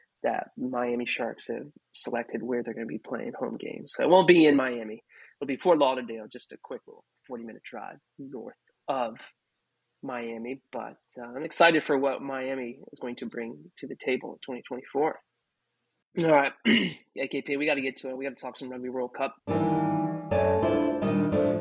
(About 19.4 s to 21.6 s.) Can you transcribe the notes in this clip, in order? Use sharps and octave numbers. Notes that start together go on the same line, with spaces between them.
D#3 E3 G3 A#3 D4
F#2 A3 C#5 D5 G#5 A5
D4 E4 F4 C5
A#2 D#3 G3 D4 D#4 D#5
A2 F3 A3 D4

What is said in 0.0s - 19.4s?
that Miami Sharks have selected where they're going to be playing home games. So it won't be in Miami. It'll be Fort Lauderdale, just a quick little 40 minute drive north of Miami. But uh, I'm excited for what Miami is going to bring to the table in 2024. All right, AKP, we got to get to it. We got to talk some Rugby World Cup.